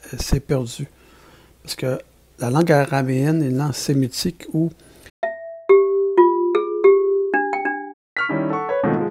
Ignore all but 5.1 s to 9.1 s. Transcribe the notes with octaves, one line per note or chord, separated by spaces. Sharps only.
E5
G4
F4
G#4
G4
D4
G5
D4
C#6 F6 B6
D#3 G3 C#4 E4
A4 F#5 C#6
B4 C#5
G#2 B2 D#3 F3 A3 C4
F3 G#3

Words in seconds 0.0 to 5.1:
s'est perdu. Parce que la langue araméenne est une langue sémitique où